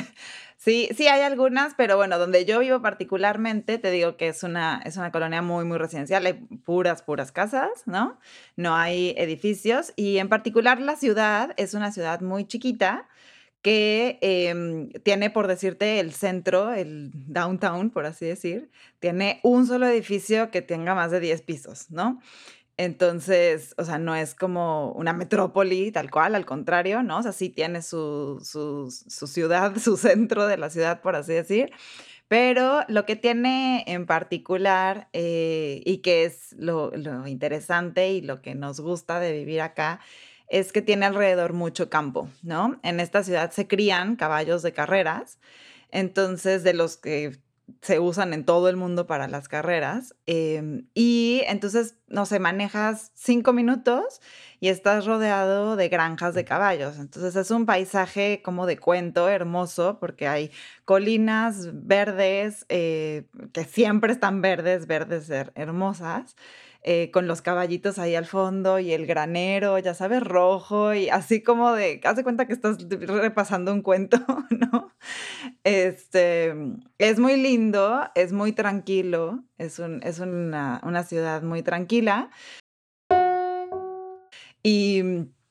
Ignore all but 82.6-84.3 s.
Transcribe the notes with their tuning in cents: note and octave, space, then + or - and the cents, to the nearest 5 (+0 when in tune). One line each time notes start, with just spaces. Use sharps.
F#4 -35
F#4 +25